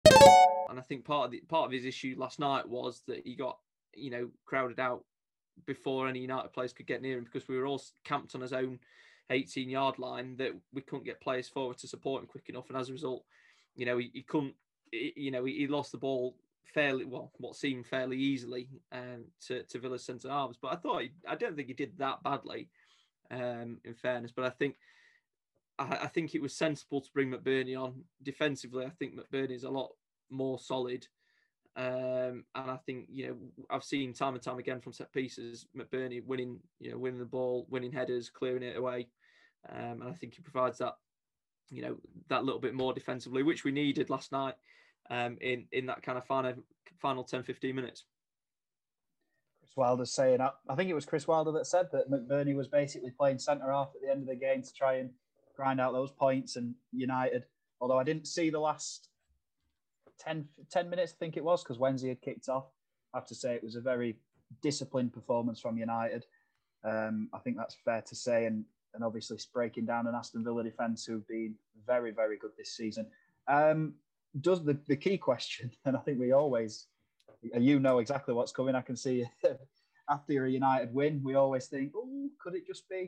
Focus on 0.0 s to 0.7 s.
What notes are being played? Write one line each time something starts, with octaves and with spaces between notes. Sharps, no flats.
D#5
C5
A5
C#5
F#5